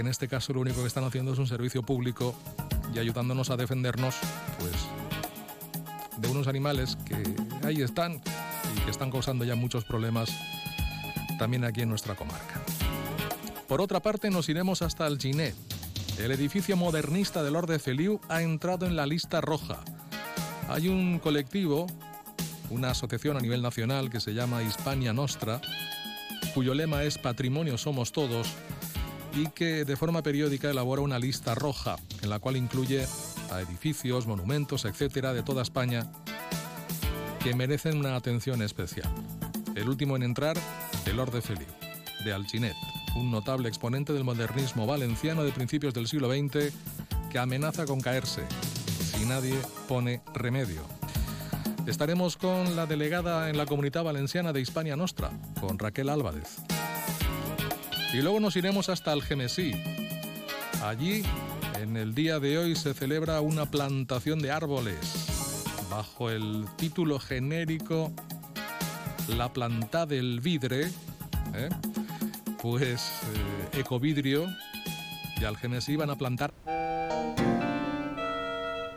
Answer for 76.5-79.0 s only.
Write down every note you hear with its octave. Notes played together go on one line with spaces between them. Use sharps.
E3 G5
A#3 D#4 A#4
B1 F#2 A#2 C#3 F3 G3 C5
D4 E6
A#4 E5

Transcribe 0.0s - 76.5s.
en este caso lo único que están haciendo es un servicio público y ayudándonos a defendernos, pues, de unos animales que ahí están y que están causando ya muchos problemas también aquí en nuestra comarca. Por otra parte, nos iremos hasta el Ginet. El edificio modernista del Orde Feliu ha entrado en la lista roja. Hay un colectivo, una asociación a nivel nacional que se llama Hispania Nostra, cuyo lema es Patrimonio somos todos y que de forma periódica elabora una lista roja en la cual incluye a edificios, monumentos, etcétera, de toda España que merecen una atención especial. El último en entrar, el Orde Feliu, de Alchinet, un notable exponente del modernismo valenciano de principios del siglo XX que amenaza con caerse si nadie pone remedio. Estaremos con la delegada en la Comunidad Valenciana de Hispania Nostra, con Raquel Álvarez. Y luego nos iremos hasta el Gemesí. Allí, En el día de hoy se celebra una plantación de árboles bajo el título genérico La planta del vidre, ¿eh? pues eh, Ecovidrio y Algemesí van a plantar